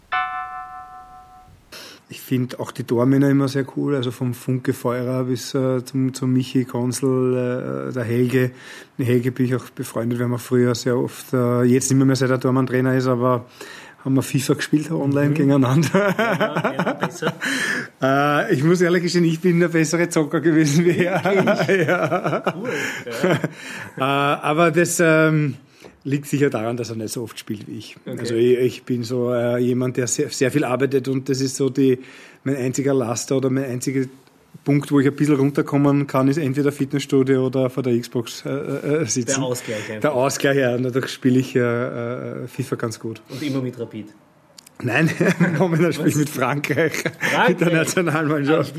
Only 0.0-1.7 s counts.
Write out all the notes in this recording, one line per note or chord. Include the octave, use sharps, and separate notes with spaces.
F#5 C6 D6 E6 A6